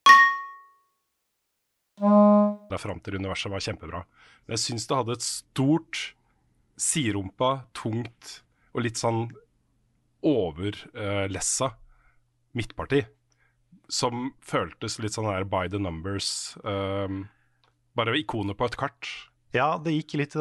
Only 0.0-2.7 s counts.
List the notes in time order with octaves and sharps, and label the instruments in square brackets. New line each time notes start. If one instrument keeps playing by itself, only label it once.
[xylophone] C#6 A#6
[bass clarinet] G#3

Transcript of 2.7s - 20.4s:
deg fram til universet, var kjempebra. Men jeg syns det hadde et stort, siderumpa, tungt og litt sånn overlessa midtparti. Som føltes litt sånn der by the numbers. Uh, bare ikonet på et kart. Ja, det gikk litt i